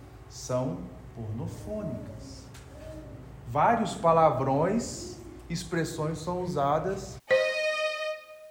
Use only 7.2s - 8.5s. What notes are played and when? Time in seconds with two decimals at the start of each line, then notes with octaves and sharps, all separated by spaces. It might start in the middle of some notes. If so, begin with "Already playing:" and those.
7.31 C5 D#5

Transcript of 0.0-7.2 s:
são pornofônicas. Vários palavrões, expressões são usadas